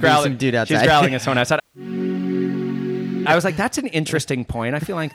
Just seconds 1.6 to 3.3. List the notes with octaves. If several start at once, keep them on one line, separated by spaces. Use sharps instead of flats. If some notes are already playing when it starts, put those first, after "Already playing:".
C#3 F#3 A#3 C#4 F#4
F#4
F4